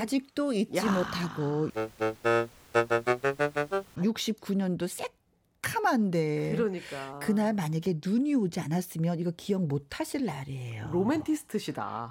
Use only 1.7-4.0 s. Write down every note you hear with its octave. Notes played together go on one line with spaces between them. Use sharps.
A2
A2
A#2
A#2
A#2
B2
C#3
D3
D3
G3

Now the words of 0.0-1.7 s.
아직도 잊지 야. 못하고